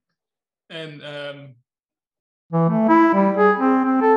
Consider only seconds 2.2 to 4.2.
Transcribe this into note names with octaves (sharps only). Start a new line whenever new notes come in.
E3
A3
E4
G3
G#4
C4
C4
A4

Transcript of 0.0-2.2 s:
En um,